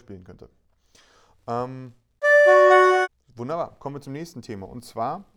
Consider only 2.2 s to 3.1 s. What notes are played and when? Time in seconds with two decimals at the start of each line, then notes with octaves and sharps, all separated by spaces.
2.23 D5
2.47 F#4
2.70 F#5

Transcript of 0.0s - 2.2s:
spielen könnte. Ähm,